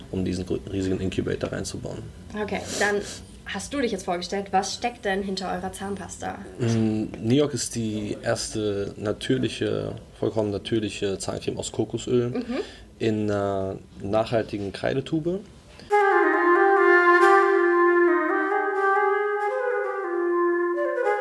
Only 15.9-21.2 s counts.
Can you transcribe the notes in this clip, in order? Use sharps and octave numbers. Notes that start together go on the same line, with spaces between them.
G#4
G4
F4
D#4
F4
G4
F4
G4
F4
D#4
G4
G#4
G4
G#4
G#4
C5
B4
G#4
G4
F4
D5
C5
B4
G#4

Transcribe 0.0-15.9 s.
um diesen riesigen Incubator reinzubauen. Okay, dann hast du dich jetzt vorgestellt. Was steckt denn hinter eurer Zahnpasta? New York ist die erste natürliche, vollkommen natürliche Zahncreme aus Kokosöl in einer nachhaltigen Kreidetube.